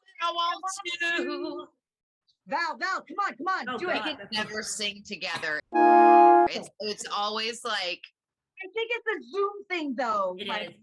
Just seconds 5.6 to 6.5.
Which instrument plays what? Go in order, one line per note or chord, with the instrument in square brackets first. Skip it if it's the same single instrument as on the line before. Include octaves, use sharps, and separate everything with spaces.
[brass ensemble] A#3 D#4 [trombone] F4 [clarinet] G#5